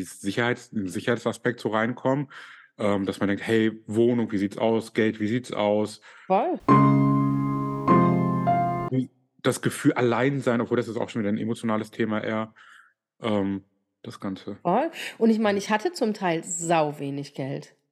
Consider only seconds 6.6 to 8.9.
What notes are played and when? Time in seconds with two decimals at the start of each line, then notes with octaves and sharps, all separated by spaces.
6.68 C#3 G#3 C6
7.87 C3 F3 G#3 C6
8.47 F5